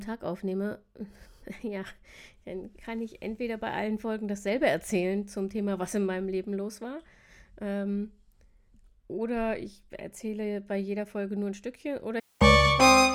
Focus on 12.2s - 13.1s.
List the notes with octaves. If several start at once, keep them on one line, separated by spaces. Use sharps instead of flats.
C#2 D5 C#6
C4 D#6